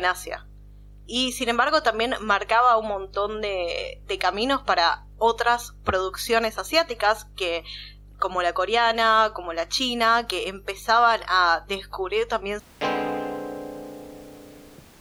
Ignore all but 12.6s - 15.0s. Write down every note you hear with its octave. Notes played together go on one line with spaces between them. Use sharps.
D3 G#3 B3 C4 C5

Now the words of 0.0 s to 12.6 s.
Asia. Y sin embargo también marcaba un montón de, de caminos para otras producciones asiáticas que como la coreana, como la china, que empezaban a descubrir también